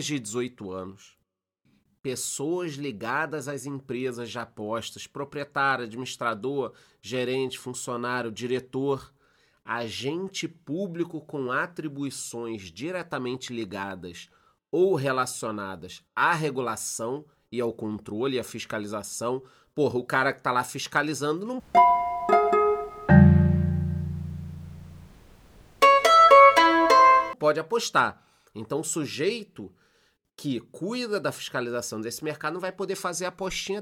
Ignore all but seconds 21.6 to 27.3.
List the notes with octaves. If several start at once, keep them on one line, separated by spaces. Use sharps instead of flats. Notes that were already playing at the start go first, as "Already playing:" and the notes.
F5 B5
G#4 F5
G#4
F2 D3 F3 G3 G6 A#6
C#5
E5
C#5
E4
C5